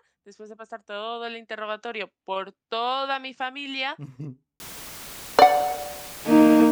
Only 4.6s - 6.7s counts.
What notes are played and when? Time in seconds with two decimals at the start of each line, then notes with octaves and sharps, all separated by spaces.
5.39 D5 F#5
6.26 A#3 D#4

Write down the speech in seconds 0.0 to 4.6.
después de pasar todo el interrogatorio por toda mi familia,